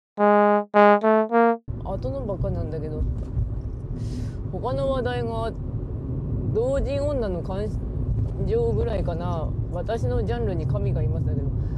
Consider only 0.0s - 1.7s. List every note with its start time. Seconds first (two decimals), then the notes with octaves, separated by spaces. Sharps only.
0.19 G#3
0.75 G#3
1.03 A3
1.32 A#3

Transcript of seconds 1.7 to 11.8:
あとのばっかなんだけど他の話題が同人女の感情ぐらいかな。私のジャンルに神がいますだけど。